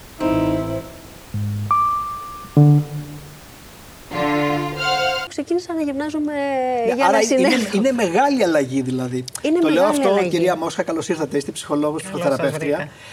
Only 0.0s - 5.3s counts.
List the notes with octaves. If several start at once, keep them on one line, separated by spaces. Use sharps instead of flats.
A1 C4 D#4 E4
G#2
D6
D3
D3 F4
C5 F5 F#5 F6